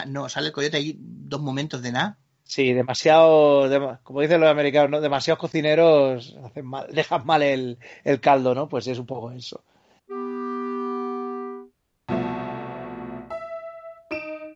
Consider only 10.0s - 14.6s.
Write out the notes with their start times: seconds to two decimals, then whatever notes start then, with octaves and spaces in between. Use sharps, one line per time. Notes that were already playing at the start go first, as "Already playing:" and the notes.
10.11 B3 G4
12.09 C2 B2 F3 A3
13.30 E5
14.11 D#4 D7 E7